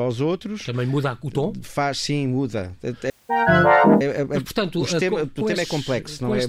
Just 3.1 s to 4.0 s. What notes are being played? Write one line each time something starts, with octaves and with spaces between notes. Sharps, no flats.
A#3 A#4 G5 A#5
G1 F3 F4 E5 F#6 G#6
A4 C5 D5 F5 F#5 A#5
E3 G3 G#3 A#3 B3 D4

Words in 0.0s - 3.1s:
aos outros Também muda o tom. faz sim, muda. É,